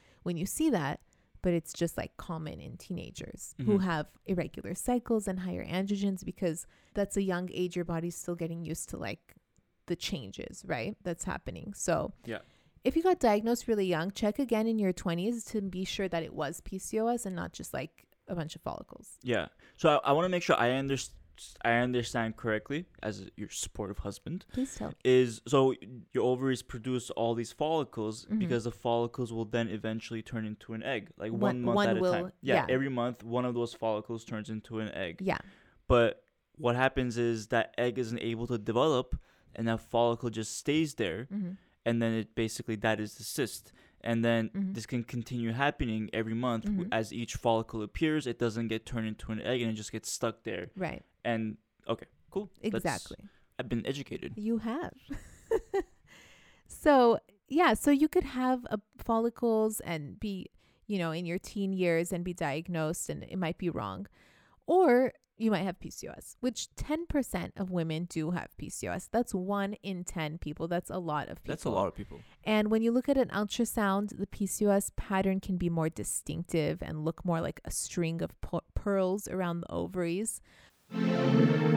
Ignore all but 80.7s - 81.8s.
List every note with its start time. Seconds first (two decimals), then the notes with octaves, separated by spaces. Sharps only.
80.88 C#3 F3 A3 C4 A4
81.23 D#3 A#3 A4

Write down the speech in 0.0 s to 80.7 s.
when you see that. But it's just like common in teenagers who Mhm. have irregular cycles and higher androgens because that's a young age. Your body's still getting used to like the changes, right? That's happening. So Yeah. if you got diagnosed really young, check again in your 20s to be sure that it was PCOS and not just like a bunch of follicles. Yeah. So I, I want to make sure I understand. I understand correctly as your supportive husband Please tell. is so your ovaries produce all these follicles Mhm. because the follicles will then eventually turn into an egg, like one, One- month one at a time. Yeah, yeah. every month one of those follicles turns into an egg. Yeah. But what happens is that egg isn't able to develop, and that follicle just stays there, hmm and then it basically that is the cyst. And then Mhm. this can continue happening every month Mhm. as each follicle appears. It doesn't get turned into an egg, and it just gets stuck there. Right. And okay, cool. That's- Exactly. I've been educated. You have. so, yeah, so you could have a follicles and be, you know, in your teen years and be diagnosed and it might be wrong. Or you might have PCOS, which 10% of women do have PCOS. That's 1 in 10 people. That's a lot of people. That's a lot of people. And when you look at an ultrasound, the PCOS pattern can be more distinctive and look more like a string of pearls around the ovaries.